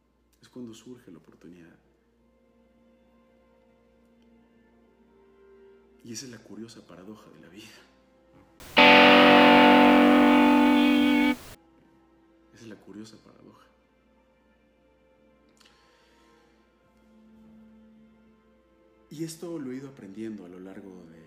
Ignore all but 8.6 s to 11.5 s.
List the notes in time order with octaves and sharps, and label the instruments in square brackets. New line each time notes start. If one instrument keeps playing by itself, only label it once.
[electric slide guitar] B3 D4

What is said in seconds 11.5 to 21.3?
Esa es la curiosa paradoja. Y esto lo he ido aprendiendo a lo largo